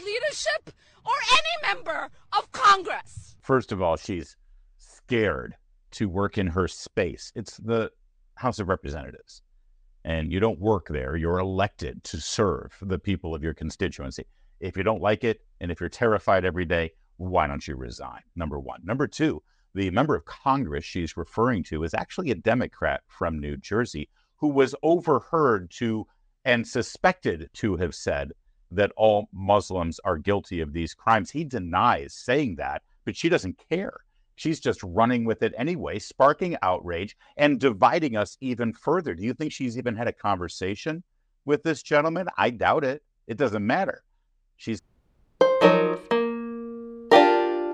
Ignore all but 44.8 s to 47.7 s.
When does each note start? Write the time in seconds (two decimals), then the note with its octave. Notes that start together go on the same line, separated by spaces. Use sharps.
45.41 C5
45.61 F3 F#3 D#4 A#4 C#5
46.11 A#3
47.11 D4 F4 G4 A#4